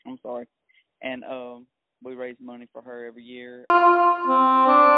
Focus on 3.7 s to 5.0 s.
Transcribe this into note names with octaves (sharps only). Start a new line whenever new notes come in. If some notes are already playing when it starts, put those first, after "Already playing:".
Already playing: F4
C4
D4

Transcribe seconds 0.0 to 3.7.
I'm sorry, and um, we raise money for her every year.